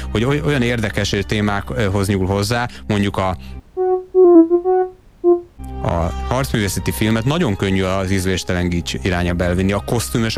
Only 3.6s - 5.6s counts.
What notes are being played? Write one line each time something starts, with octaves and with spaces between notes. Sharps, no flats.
F#4
F#4
F4
E4
F4
F#4
F4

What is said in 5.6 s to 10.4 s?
a harcművészeti filmet nagyon könnyű az ízléstelen gics irányába elvinni, a kosztümös